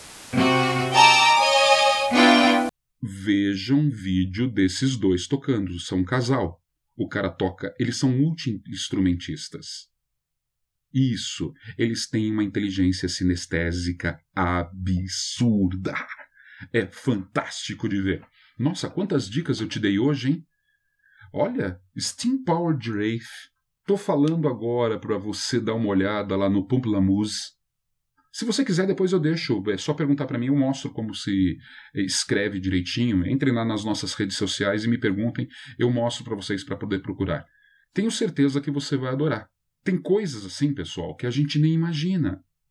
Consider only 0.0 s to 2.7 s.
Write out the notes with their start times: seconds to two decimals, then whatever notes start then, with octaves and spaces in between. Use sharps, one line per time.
0.33 C3 F#4
0.92 D#5 G5 A5 A#5 D6 E6
1.36 C#5 D#5 G#5 D#6
2.13 B3 D4 E4 F4 G5